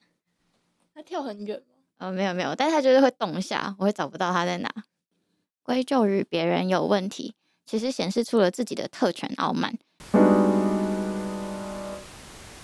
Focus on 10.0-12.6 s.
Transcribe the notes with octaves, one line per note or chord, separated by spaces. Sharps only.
G3 G#3 B3 D4 D#4 F#4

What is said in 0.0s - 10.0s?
他跳很远吗？呃，没有没有，但是他就是会动一下，我会找不到他在哪。归咎于别人有问题，其实显示出了自己的特权傲慢。